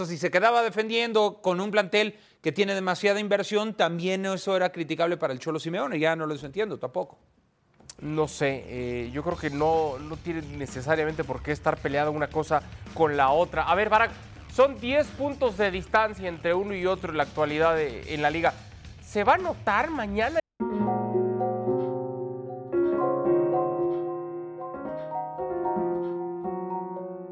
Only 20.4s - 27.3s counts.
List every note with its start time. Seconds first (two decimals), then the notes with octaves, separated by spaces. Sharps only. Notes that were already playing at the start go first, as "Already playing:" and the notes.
20.60 A#3 F#4
20.70 G#3
20.79 A#2 A#3
20.86 C5 F#5
21.14 F#4
21.40 C5 F#5
21.66 C3 C4 F#4
21.93 C5 F#5
22.19 F#4
22.46 C5 F#5
22.73 C#4 F4
22.83 D#4
22.92 C#3 C#4
22.98 C5 F#5 C6
23.25 D#3 D#4 F4
23.52 C5 F#5 C6
23.78 F4
24.05 C5 F#5 C6
24.31 F4
24.58 C5 F#5 C6
24.74 C#4
24.85 D#3 D#4 C5
25.11 F#5 A#5
25.38 F#4 C5
25.50 F4
25.63 D#4 F#5 A#5
25.76 F3 F4
25.91 C5
26.17 F#5 A#5
26.44 F#3 F#4 C5
26.70 F#5 A#5
26.96 C#5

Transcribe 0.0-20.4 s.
si se quedaba defendiendo con un plantel que tiene demasiada inversión, también eso era criticable para el Cholo Simeone. Ya no lo entiendo tampoco. No sé, eh, yo creo que no, no tiene necesariamente por qué estar peleada una cosa con la otra. A ver, Barak, son 10 puntos de distancia entre uno y otro en la actualidad en la liga. ¿Se va a notar mañana